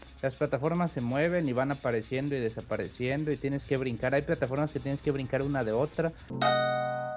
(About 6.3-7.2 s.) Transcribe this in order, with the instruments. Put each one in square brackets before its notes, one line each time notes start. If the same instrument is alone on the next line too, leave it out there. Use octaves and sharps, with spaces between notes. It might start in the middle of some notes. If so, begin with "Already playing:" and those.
Already playing: [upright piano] C3 F#3 A3 C4 E4
[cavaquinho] D#5 F#5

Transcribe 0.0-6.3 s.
las plataformas se mueven y van apareciendo y desapareciendo y tienes que brincar. Hay plataformas que tienes que brincar una de otra,